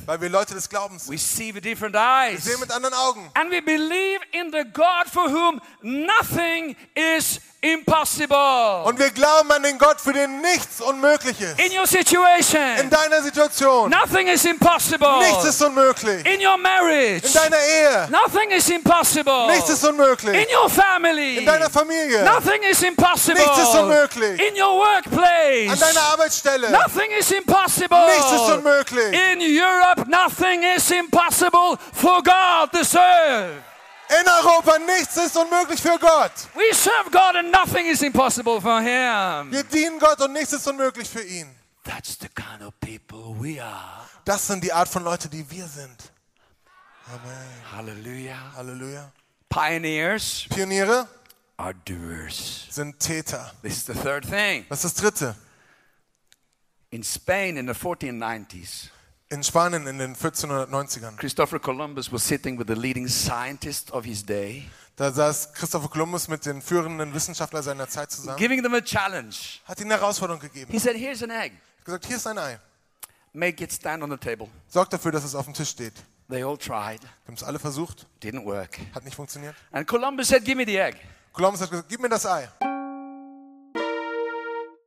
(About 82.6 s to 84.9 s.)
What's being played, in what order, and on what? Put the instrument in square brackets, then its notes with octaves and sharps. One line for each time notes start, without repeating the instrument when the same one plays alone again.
[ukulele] C#4 G5
[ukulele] E4 B4 D5 [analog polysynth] A#4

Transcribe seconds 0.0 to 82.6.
Weil wir Leute des Glaubens sind. We see with different Wir eyes. sehen mit anderen Augen. And we believe in the God for whom nothing is impossible. Und wir glauben an den Gott, für den nichts unmöglich ist. In your situation. In deiner Situation. nothing is impossible. Nichts ist unmöglich. In your marriage, In deiner Ehe. nothing is impossible. Nichts ist unmöglich. In your family, In deiner Familie. nothing is impossible. Nichts ist unmöglich. In your workplace, An deiner Arbeitsstelle. nothing is impossible. Nichts ist unmöglich. In Europe, nothing is impossible for God to serve. In Europa, nichts ist unmöglich für Gott. We serve God and nothing is impossible for Him. Wir dienen Gott und nichts ist unmöglich für ihn. That's the kind of people we are. Das sind die Art von Leute, die wir sind. Amen. Hallelujah. Halleluja. Pioneers Pioniere are doers. sind Täter. This is the third thing. Das ist das Dritte. In Spain in the 1490s, In Spanien in den 1490ern. Christopher Columbus was sitting with the leading scientist of his day, Da saß Christopher Columbus mit den führenden Wissenschaftlern seiner Zeit zusammen. giving them a challenge. Hat ihnen eine Herausforderung gegeben. He said, Here's an egg. Hat gesagt, hier ist ein Ei. Make it stand on the table. Sorgt dafür, dass es auf dem Tisch steht. They all tried. Haben es alle versucht. Didn't work. Hat nicht funktioniert. And Columbus said, Give me the egg. Columbus hat gesagt, gib mir das Ei.